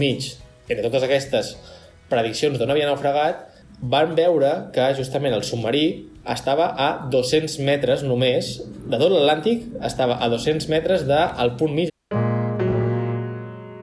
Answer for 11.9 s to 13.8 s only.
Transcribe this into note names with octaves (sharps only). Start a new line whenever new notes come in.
A#2 G#3
A#2 F#3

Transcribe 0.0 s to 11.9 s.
mig entre totes aquestes prediccions d'on havia naufragat, van veure que justament el submarí estava a 200 metres només, de tot l'Atlàntic, estava a 200 metres del punt mig